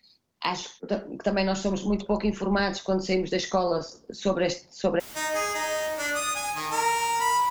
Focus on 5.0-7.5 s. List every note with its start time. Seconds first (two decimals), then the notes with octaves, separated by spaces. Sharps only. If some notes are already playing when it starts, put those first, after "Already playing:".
5.16 D#4
5.35 G#4
5.55 D#4
5.98 D4
6.15 D#6
6.36 G#5
6.55 D#3
6.71 A#4
7.20 B5